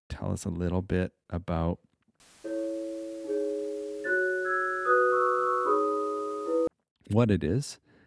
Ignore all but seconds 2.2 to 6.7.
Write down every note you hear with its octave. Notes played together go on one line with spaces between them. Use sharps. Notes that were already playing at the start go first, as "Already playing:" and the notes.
E4 A4 C#5
D#4 G#4 C#5
F#4 C#5 F#6 A6
E6 G#6
F#4 B4 D#6 F#6
C#6 E6
C#6 E6
D#4 G#4 C#5 B5 D#6
E4 B4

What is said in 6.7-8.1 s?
what it is